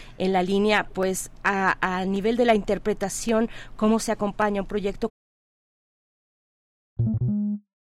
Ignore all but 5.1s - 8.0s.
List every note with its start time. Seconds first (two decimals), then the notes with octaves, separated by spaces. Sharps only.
6.99 A#2
7.06 A3
7.13 A2
7.21 B2
7.28 G#3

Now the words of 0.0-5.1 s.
en la línea, pues a, a nivel de la interpretación, ¿cómo se acompaña un proyecto